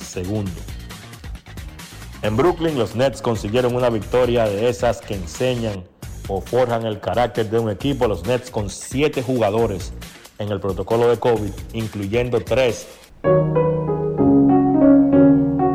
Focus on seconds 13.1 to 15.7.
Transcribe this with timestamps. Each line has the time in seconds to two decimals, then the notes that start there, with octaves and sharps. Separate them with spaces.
13.24 D#2 D#3 F#3 C#5
13.55 B4
13.88 G#4
14.18 C#2 C#3 F#3 G#4
14.49 F#4
14.74 D#4
14.81 C#4
15.12 D#2 C#3 F#3 C#4
15.59 F#4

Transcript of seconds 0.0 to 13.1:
II. En Brooklyn los Nets consiguieron una victoria de esas que enseñan o forjan el carácter de un equipo. Los Nets con siete jugadores en el protocolo de COVID, incluyendo tres